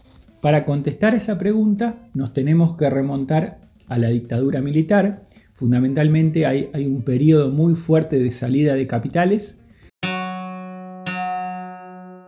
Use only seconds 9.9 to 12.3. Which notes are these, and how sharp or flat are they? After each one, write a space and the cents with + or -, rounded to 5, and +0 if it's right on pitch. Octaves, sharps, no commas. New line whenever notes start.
F#3 -5
F#3 -25